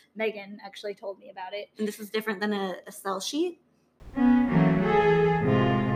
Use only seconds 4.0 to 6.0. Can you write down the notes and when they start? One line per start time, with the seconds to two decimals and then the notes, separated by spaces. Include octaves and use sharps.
4.15 B3 C#4
4.49 E3 F#3 A3 A#3 C#4
4.82 E3 G#4 A4
5.40 A2 C3 G#3 F4